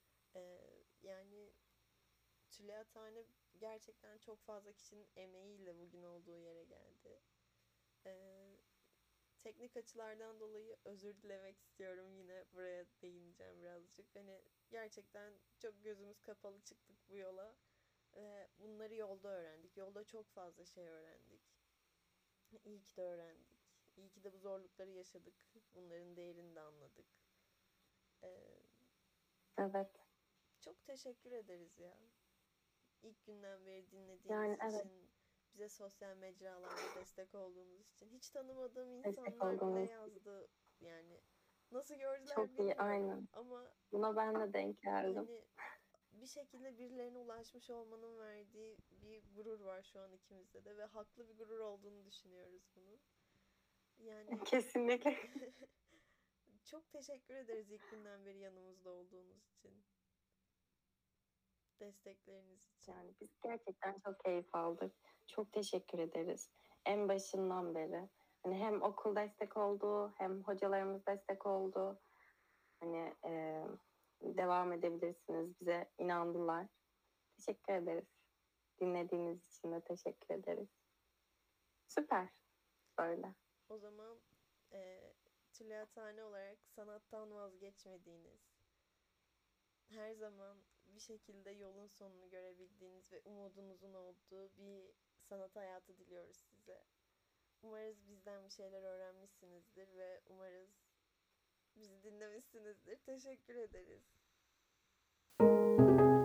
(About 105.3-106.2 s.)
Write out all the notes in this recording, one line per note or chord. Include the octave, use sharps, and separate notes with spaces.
G#3 A#4
C3 G#4
G4
G#4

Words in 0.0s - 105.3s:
Ee, yani Tülay Atane gerçekten çok fazla kişinin emeğiyle bugün olduğu yere geldi. Ee, teknik açılardan dolayı özür dilemek istiyorum. Yine buraya değineceğim birazcık. Hani gerçekten çok gözümüz kapalı çıktık bu yola. Ve bunları yolda öğrendik. Yolda çok fazla şey öğrendik. İyi ki de öğrendik. İyi ki de bu zorlukları yaşadık. Bunların değerini de anladık. Ee, Evet. çok teşekkür ederiz ya. İlk günden beri dinlediğiniz Yani için, evet. bize sosyal mecralarda destek olduğunuz için. Hiç tanımadığım insanlar bile yazdı. Yani nasıl gördüler Çok iyi, aynen. Ama Buna ben de denk geldim. hani bir şekilde birilerine ulaşmış olmanın verdiği bir gurur var şu an ikimizde de ve haklı bir gurur olduğunu düşünüyoruz bunun. Yani Kesinlikle. çok teşekkür ederiz ilk günden beri yanımızda olduğunuz için. Destekleriniz için. Yani biz gerçekten çok keyif aldık. Çok teşekkür ederiz. En başından beri. Hani hem okul destek oldu, hem hocalarımız destek oldu. Hani e, devam edebilirsiniz. Bize inandılar. Teşekkür ederiz. Dinlediğiniz için de teşekkür ederiz. Süper. Böyle. O zaman e, tülyathane olarak sanattan vazgeçmediğiniz, her zaman bir şekilde yolun sonunu görebildiğiniz ve umudunuzun olduğu bir sanat hayatı diliyoruz size. Umarız bizden bir şeyler öğrenmişsinizdir ve umarız bizi dinlemişsinizdir. Teşekkür ederiz.